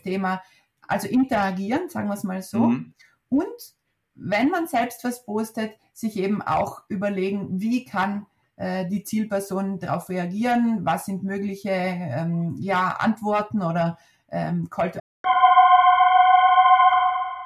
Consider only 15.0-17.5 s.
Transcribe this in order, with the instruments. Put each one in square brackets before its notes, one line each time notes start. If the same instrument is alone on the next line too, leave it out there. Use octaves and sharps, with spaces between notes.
[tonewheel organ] F#5 C6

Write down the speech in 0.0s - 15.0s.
Thema. Also interagieren, sagen wir es mal so. Mhm. Und wenn man selbst was postet, sich eben auch überlegen, wie kann äh, die Zielperson darauf reagieren, was sind mögliche ähm, ja, Antworten oder ähm, Call to